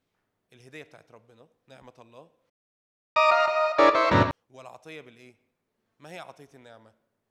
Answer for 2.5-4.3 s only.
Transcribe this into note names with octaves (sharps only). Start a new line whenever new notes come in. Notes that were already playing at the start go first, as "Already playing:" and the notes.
D#5 A#5 D6 D#6
D#5 F5 A#5
D#5
D4 E4 G#4 A#4 C#5 D5
C5 E5 C#6
F#2 A2 C#3 B3 D4 A#5